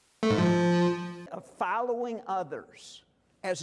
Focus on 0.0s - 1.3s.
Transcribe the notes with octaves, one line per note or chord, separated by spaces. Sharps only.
A3
G#2
F3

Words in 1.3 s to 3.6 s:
of following others. As